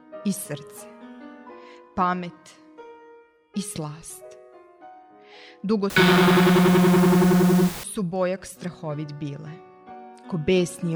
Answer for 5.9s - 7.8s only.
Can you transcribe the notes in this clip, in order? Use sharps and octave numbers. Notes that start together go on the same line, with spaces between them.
F3 F#3